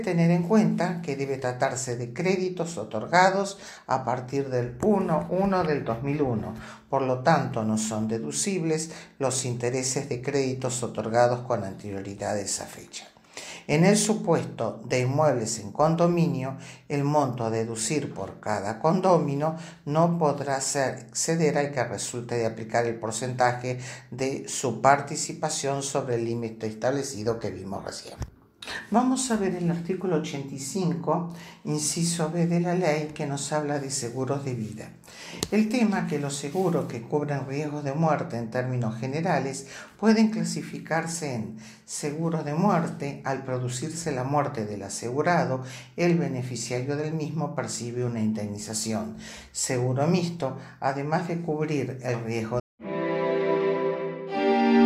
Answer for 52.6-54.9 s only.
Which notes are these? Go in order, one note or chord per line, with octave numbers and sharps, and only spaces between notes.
E3 G3 C4 E4
A#3 D4 G4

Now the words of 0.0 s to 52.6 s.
tener en cuenta que debe tratarse de créditos otorgados a partir del 1-1 del 2001, por lo tanto no son deducibles los intereses de créditos otorgados con anterioridad a esa fecha. En el supuesto de inmuebles en condominio, el monto a deducir por cada condomino no podrá exceder al que resulte de aplicar el porcentaje de su participación sobre el límite establecido que vimos recién. Vamos a ver el artículo 85, inciso B de la ley, que nos habla de seguros de vida. El tema que los seguros que cubren riesgos de muerte en términos generales pueden clasificarse en seguros de muerte. Al producirse la muerte del asegurado, el beneficiario del mismo percibe una indemnización. Seguro mixto, además de cubrir el riesgo